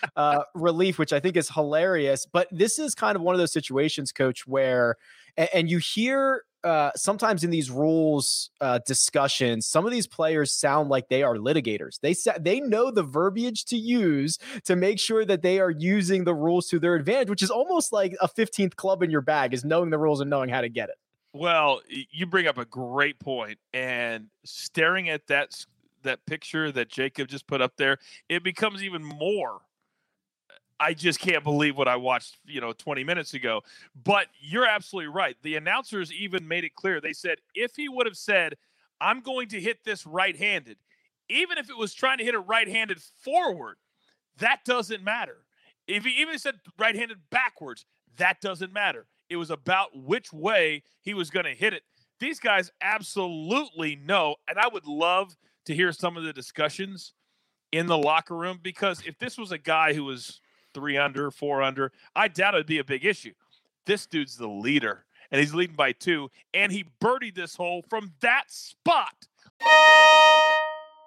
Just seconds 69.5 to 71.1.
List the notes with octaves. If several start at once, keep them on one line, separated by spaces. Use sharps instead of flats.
D#5 A#5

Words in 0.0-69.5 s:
uh, relief, which I think is hilarious. But this is kind of one of those situations, coach, where and, and you hear uh, sometimes in these rules uh, discussions, some of these players sound like they are litigators. They sa- they know the verbiage to use to make sure that they are using the rules to their advantage, which is almost like a 15th club in your bag is knowing the rules and knowing how to get it. Well, you bring up a great point, and staring at that that picture that Jacob just put up there, it becomes even more I just can't believe what I watched, you know, 20 minutes ago. But you're absolutely right. The announcers even made it clear. They said if he would have said, I'm going to hit this right handed, even if it was trying to hit it right handed forward, that doesn't matter. If he even said right handed backwards, that doesn't matter. It was about which way he was going to hit it. These guys absolutely know. And I would love to hear some of the discussions in the locker room because if this was a guy who was three under, four under, I doubt it'd be a big issue. This dude's the leader, and he's leading by two, and he birdied this hole from that spot.